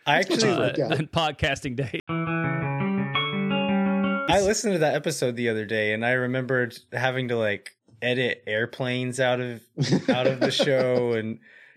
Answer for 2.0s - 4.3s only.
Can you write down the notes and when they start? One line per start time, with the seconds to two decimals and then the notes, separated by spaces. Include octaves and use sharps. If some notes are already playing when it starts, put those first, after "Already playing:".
2.09 E3
2.27 E3
2.44 C#3
2.62 C#3
2.80 G3
2.98 C#3
3.15 D3 C#6
3.33 G3
3.51 C#4
3.69 G3
3.86 C#4
4.04 C#4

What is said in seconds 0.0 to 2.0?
I actually uh, yeah. podcasting days.